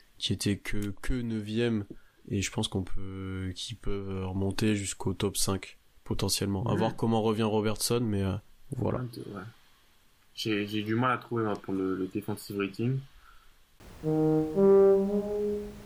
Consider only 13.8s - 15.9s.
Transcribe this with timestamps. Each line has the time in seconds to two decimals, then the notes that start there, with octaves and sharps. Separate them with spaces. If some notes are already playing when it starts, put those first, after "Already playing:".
14.04 D#3
14.56 G3
15.07 G#3